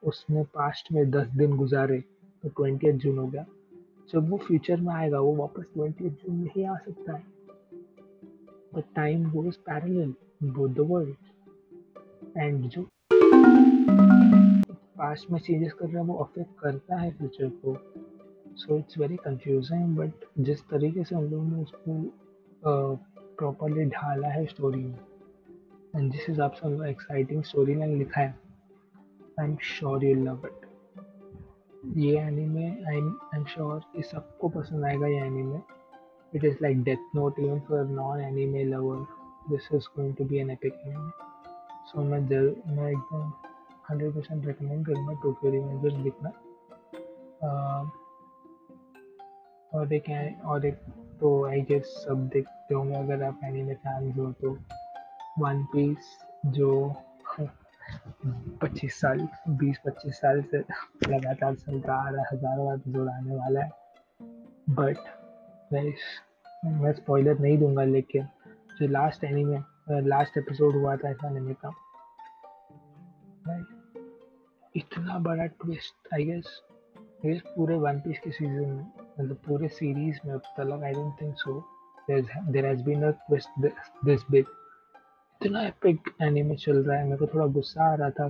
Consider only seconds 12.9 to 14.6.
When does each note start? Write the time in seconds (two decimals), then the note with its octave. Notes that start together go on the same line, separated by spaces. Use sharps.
13.11 F#4 A4
13.21 E4 G4
13.32 C4 E4
13.43 B3 D#4
13.55 C4
13.88 G3
13.99 G3
14.10 B3
14.21 A3
14.32 G3